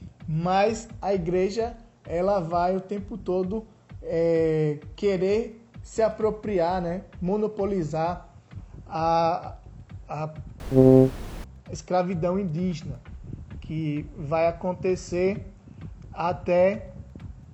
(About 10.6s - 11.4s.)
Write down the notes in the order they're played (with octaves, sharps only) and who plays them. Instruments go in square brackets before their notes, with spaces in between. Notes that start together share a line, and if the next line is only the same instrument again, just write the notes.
[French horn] C3